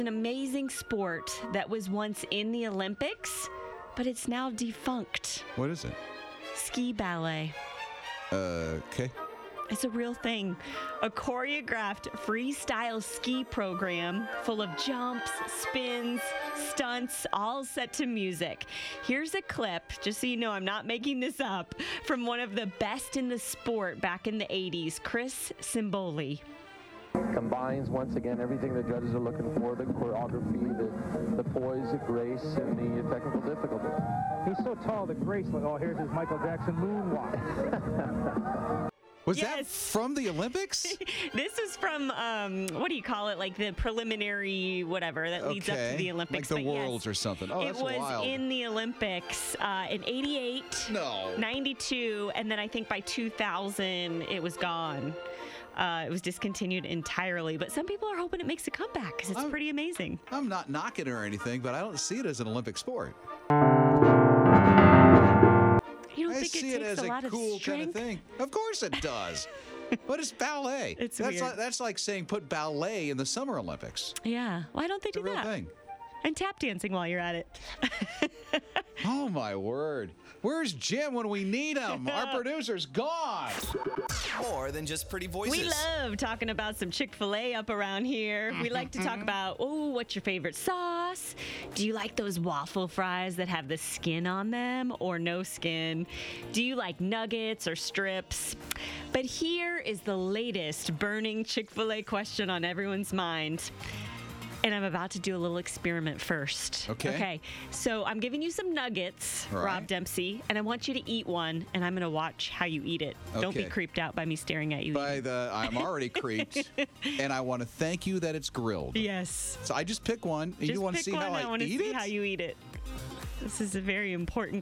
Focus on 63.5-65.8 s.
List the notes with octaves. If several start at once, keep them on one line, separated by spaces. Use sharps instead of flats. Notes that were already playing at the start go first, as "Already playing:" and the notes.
Already playing: D3
C3
D3
A#2
C3
F2
G2
F2
G2
F2
G2
C3
C3
A#2
G2
G2
A#2